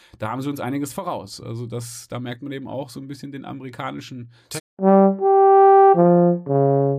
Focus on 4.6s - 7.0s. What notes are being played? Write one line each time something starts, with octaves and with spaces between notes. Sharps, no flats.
G3
G4
F3
C#3